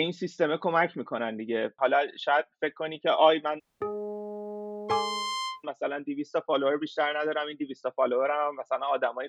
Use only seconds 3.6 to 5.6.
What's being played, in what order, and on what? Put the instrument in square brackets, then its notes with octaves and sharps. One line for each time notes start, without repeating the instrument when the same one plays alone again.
[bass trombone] G#3 [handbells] G#4
[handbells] A4 G#5 D6 [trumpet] C6